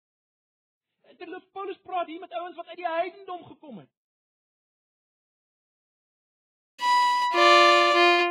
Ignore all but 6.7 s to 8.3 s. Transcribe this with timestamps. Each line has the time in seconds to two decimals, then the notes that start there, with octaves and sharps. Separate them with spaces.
6.81 B5
7.33 F4 D5
7.94 F4